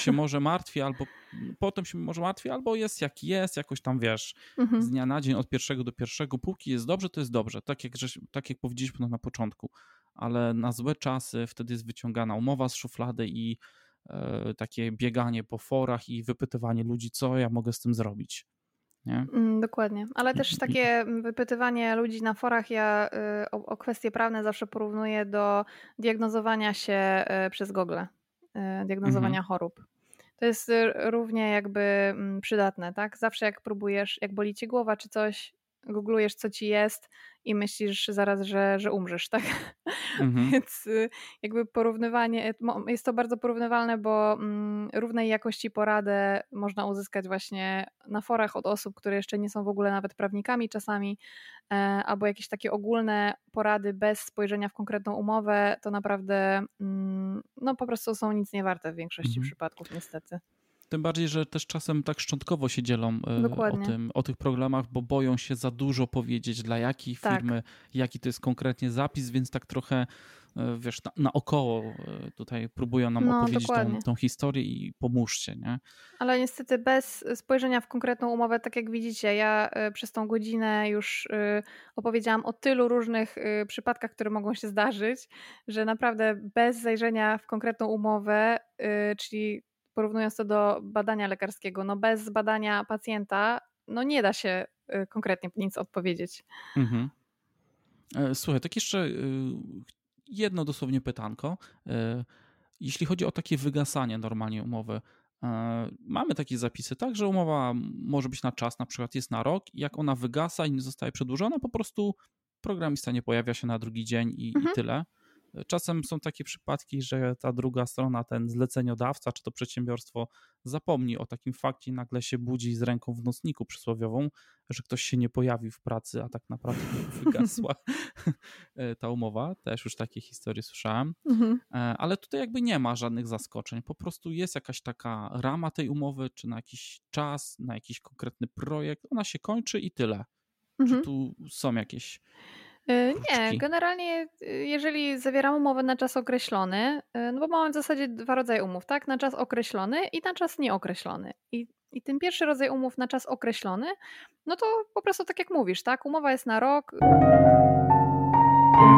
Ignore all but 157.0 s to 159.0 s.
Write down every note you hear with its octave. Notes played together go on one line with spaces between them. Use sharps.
F#1 F#2 D#3 F#3 C4 F#5
F5
D#5
F5
F#5
A5
A#5
A#5
C#3 A3 C6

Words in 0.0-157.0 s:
się może martwi, albo potem się może martwi, albo jest jak jest, jakoś tam wiesz, mhm. z dnia na dzień, od pierwszego do pierwszego, póki jest dobrze, to jest dobrze, tak jak, tak jak powiedzieliśmy na początku, ale na złe czasy wtedy jest wyciągana umowa z szuflady i e, takie bieganie po forach i wypytywanie ludzi, co ja mogę z tym zrobić. Nie? Mm, dokładnie, ale też takie wypytywanie ludzi na forach, ja y, o, o kwestie prawne zawsze porównuję do diagnozowania się y, przez Google, y, diagnozowania mhm. chorób. To jest równie jakby mm, przydatne, tak? Zawsze jak próbujesz, jak boli cię głowa czy coś, googlujesz, co ci jest i myślisz zaraz, że, że umrzesz, tak? Mhm. Więc y, jakby porównywanie, jest to bardzo porównywalne, bo mm, równej jakości poradę można uzyskać właśnie na forach od osób, które jeszcze nie są w ogóle nawet prawnikami czasami, e, albo jakieś takie ogólne porady bez spojrzenia w konkretną umowę, to naprawdę mm, no po prostu są nic nie warte w większości mhm. przypadków niestety. Tym bardziej, że też czasem tak szczątkowo się dzielą e, o, tym, o tych problemach, bo boją się za dużo powiedzieć, dla jakiej tak. firmy, jaki to jest konkretnie zapis, więc tak trochę e, wiesz, na, naokoło e, tutaj próbują nam no, opowiedzieć tą, tą, historię i pomóżcie, nie? Ale niestety bez spojrzenia w konkretną umowę, tak jak widzicie, ja przez tą godzinę już opowiedziałam o tylu różnych przypadkach, które mogą się zdarzyć, że naprawdę bez zajrzenia w konkretną umowę, czyli porównując to do badania lekarskiego, no bez badania pacjenta, no nie da się y, konkretnie nic odpowiedzieć. Mhm. E, słuchaj, tak jeszcze y, jedno dosłownie pytanko. E, jeśli chodzi o takie wygasanie normalnie umowy, e, mamy takie zapisy, tak, że umowa może być na czas, na przykład jest na rok, jak ona wygasa i nie zostaje przedłużona, po prostu programista nie pojawia się na drugi dzień i, mhm. i tyle. Czasem są takie przypadki, że ta druga strona, ten zleceniodawca czy to przedsiębiorstwo zapomni o takim fakcie i nagle się budzi z ręką w nocniku przysłowiową, że ktoś się nie pojawi w pracy, a tak naprawdę wygasła ta umowa. Też już takie historie słyszałem. Mhm. E, ale tutaj jakby nie ma żadnych zaskoczeń. Po prostu jest jakaś taka rama tej umowy, czy na jakiś czas, na jakiś konkretny projekt. Ona się kończy i tyle. Mhm. Czy tu są jakieś nie, generalnie e, jeżeli zawieramy umowę na czas określony, e, no bo mamy w zasadzie dwa rodzaje umów, tak? Na czas określony i na czas nieokreślony. I, I ten pierwszy rodzaj umów na czas określony, no to po prostu tak jak mówisz, tak? Umowa jest na rok,